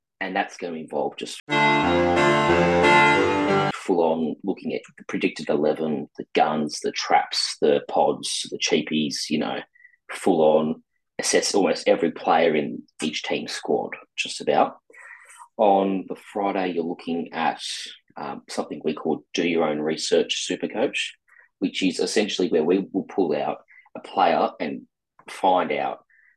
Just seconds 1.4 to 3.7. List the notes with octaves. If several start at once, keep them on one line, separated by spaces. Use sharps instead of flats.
D3 A3 D4 F4
F2
D3 A3 D4 F4
F2
D3 A3 D4 F4
G2
D3 G3